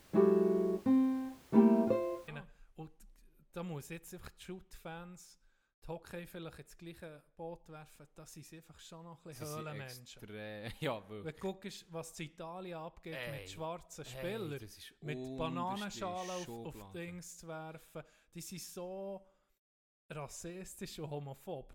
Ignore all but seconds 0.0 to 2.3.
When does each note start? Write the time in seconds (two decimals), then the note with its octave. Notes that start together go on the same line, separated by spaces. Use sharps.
0.13 F#3 G#3 E4 F#4 G4 A4
0.86 C4
1.52 G3 A3 A#3 E4 F#4 G4
1.87 F4 C5